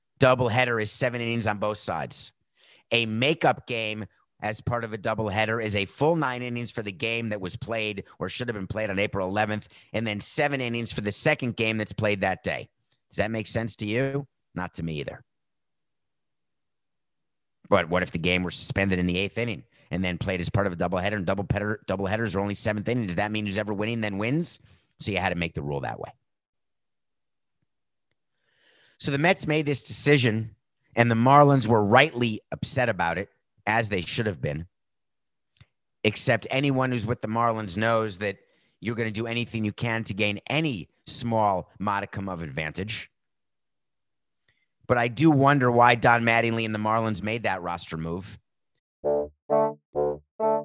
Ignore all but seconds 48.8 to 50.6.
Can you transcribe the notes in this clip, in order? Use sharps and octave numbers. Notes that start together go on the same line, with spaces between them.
D2
D3 A3
D2
D3 A3